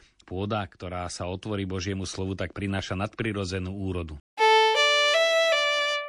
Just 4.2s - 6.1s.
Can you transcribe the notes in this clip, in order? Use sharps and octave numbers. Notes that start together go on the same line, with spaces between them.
A4
D5
E5
D5